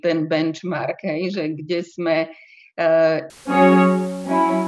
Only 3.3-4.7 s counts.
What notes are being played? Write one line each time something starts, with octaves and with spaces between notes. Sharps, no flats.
F#3 C#4 G#4 C#5
F#3 C#4 E4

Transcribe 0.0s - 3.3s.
ten benchmark, hej, že kde sme Eh,